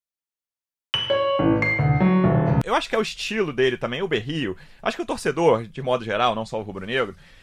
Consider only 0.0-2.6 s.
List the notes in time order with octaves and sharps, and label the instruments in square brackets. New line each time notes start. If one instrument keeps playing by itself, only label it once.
[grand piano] F#7
C#5
A1
C7
D2
F#3
D#1
C#2